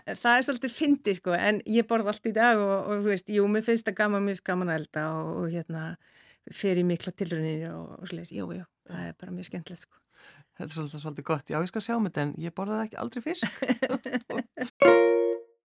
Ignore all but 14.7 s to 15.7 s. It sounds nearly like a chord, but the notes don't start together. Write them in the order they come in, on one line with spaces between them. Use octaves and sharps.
C#5 F4 A#4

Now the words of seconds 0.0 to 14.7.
það er svolítið fyndi sko, en ég borða allt í dag og, og þú veist, jú, mér finnst það gaman, mér finnst gaman að elda og, og hérna, fer í mikla tilrunir og, og sliðis, jú, jú, það er bara mjög skemmtilegt sko. Þetta er svolítið, svolítið gott. Já, ég skal sjá með þetta en ég borðaði ekki aldrei fisk.